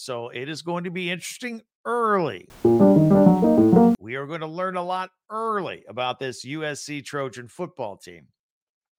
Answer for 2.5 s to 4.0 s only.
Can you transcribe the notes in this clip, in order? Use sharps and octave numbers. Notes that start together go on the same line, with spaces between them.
A#2
G3 D4
D#3
G3 D4
F#3
A#3 D#4
A2
F#3 A#3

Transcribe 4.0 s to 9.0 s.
We are going to learn a lot early about this USC Trojan football team.